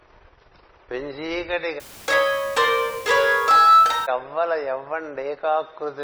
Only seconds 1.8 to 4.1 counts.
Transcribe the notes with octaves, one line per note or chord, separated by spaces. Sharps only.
C#5 D#5 B5
A#4 C5 D5
G#4 A#4 B4 C#5
E5 G#5
A#5 G6